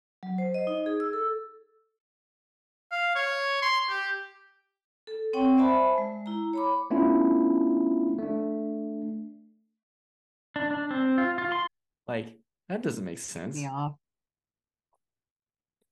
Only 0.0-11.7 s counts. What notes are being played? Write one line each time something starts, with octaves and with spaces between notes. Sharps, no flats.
F#3
C5
D#5
D#4
G#4
E6
A4
F5
C#5
C6
G4
A4
C4 C#5 F#5 G5 C#6
C5 D5 E5 G#5 A5 B5
G#3
E4 A#5
C#5 B5 D6
A3 B3 C#4 D4 E4 F4
A3 D4
D4
D4
C4
F4
F4
C6